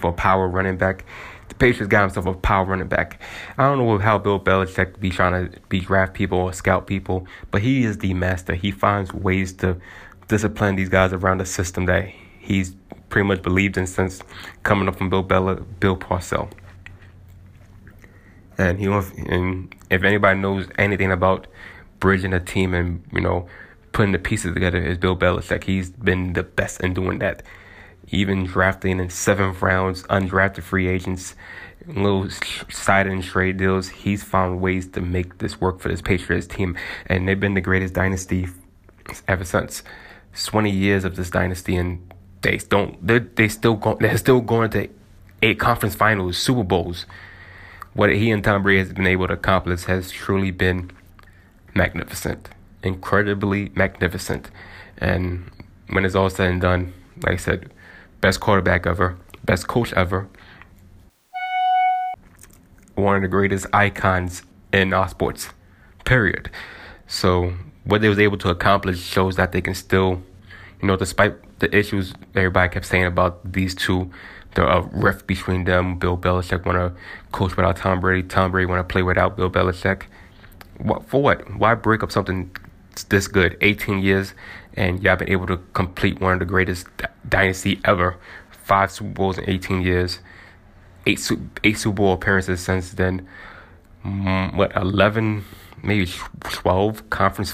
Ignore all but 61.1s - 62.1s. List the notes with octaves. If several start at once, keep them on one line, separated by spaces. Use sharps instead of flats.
F#5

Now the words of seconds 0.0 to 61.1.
for a power running back, the Patriots got himself a power running back. I don't know how Bill Belichick be trying to be draft people or scout people, but he is the master. He finds ways to discipline these guys around the system that he's pretty much believed in since coming up from Bill Bella, Bill Parcell. And he and if anybody knows anything about bridging a team and you know putting the pieces together, is Bill Belichick. He's been the best in doing that. Even drafting in seventh rounds, undrafted free agents, little side and trade deals. He's found ways to make this work for this Patriots team, and they've been the greatest dynasty ever since. 20 years of this dynasty, and they don't. They they still go. They're still going to eight conference finals, Super Bowls. What he and Tom Brady has been able to accomplish has truly been magnificent, incredibly magnificent. And when it's all said and done, like I said, best quarterback ever, best coach ever,